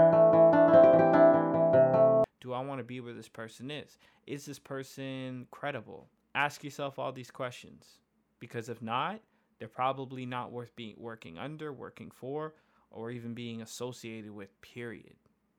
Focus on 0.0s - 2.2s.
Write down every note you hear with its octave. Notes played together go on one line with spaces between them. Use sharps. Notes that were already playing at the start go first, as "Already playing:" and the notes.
Already playing: E3 D4 E4
A3
E3
A3 D4
E4
C4
G4
E3
G4
D4 E4
E3
E3
C3
A3